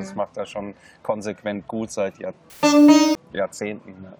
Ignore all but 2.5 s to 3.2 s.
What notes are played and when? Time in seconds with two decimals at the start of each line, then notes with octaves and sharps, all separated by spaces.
2.63 D4
2.88 D#4